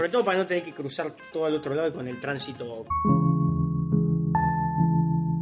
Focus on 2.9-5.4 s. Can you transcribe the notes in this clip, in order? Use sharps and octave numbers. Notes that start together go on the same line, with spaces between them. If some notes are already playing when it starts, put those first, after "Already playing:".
Already playing: D#2 C#6
C#3 E3 G#3
D#2
C#3 E3 G#3
D#2 A5
C#3 E3 G#3